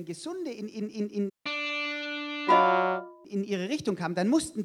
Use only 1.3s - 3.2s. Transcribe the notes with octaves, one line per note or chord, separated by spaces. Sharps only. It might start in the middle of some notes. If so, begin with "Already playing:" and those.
D4
F#3 F4 D5 D#5 F5